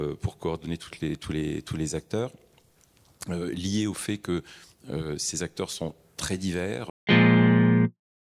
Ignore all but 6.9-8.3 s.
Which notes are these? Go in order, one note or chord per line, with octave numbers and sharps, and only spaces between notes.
A#2 F3 G#3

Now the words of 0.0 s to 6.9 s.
pour coordonner toutes les, tous, les, tous les acteurs, liés au fait que ces acteurs sont très divers.